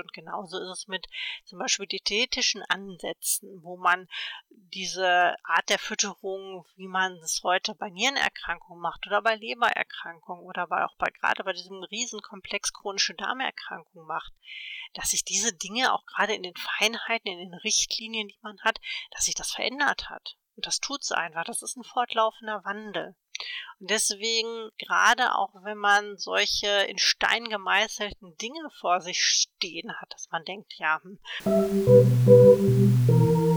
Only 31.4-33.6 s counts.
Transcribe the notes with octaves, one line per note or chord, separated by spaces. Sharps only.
G3 E5
B2 B4
G3 B4
B2
E3 A#4